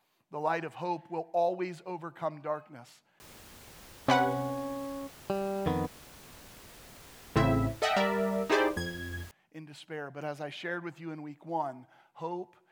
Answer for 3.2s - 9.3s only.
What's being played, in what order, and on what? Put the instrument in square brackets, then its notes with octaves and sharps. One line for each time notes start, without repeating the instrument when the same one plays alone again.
[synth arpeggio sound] C3 B4 F#5 [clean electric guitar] C#4
[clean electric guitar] G3
F2 D#3 B3
[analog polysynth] A1 A2 C#3 C4 E4 E5
A4 D#5 E5 F#5 G5
G3 A#4 D5 E5
D#4 E4 G4 G#4 C5 D5
F2 G#6